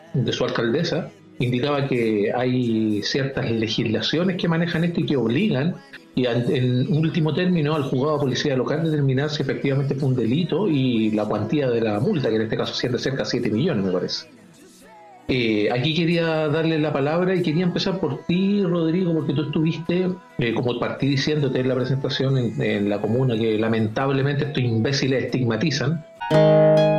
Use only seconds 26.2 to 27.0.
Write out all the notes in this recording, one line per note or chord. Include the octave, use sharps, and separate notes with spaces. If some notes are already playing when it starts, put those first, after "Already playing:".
Already playing: F#5 G#5 A#5
D#3 G#3
G#5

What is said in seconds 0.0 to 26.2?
de su alcaldesa, indicaba que hay ciertas legislaciones que manejan esto y que obligan, y en último término, al juzgado de policía local determinar si efectivamente fue un delito y la cuantía de la multa, que en este caso asciende cerca de 7 millones, me parece. Eh, aquí quería darle la palabra y quería empezar por ti, Rodrigo, porque tú estuviste, eh, como partí diciéndote en la presentación en, en, la comuna, que lamentablemente estos imbéciles estigmatizan